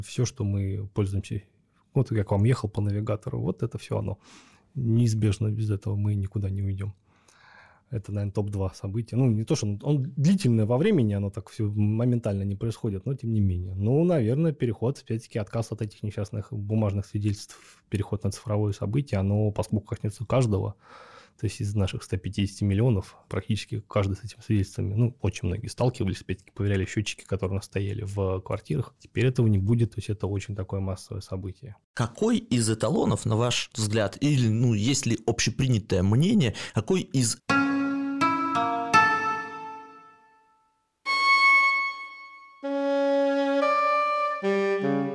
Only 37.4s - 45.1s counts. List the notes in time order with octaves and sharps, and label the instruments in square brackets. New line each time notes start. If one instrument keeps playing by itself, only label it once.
[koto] C#4
E4
A#3
A4
[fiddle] C#6
[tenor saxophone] C#4
D5
G3
C#3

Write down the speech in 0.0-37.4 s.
все, что мы пользуемся. Вот я к вам ехал по навигатору, вот это все оно. Неизбежно без этого мы никуда не уйдем. Это, наверное, топ-2 события. Ну, не то, что он, он длительное во времени, оно так все моментально не происходит, но тем не менее. Ну, наверное, переход, опять-таки, отказ от этих несчастных бумажных свидетельств, переход на цифровое событие, оно, поскольку коснется каждого, то есть из наших 150 миллионов практически каждый с этим свидетельствами, ну, очень многие сталкивались, опять-таки проверяли счетчики, которые у нас стояли в квартирах. Теперь этого не будет, то есть это очень такое массовое событие. Какой из эталонов, на ваш взгляд, или, ну, есть ли общепринятое мнение, какой из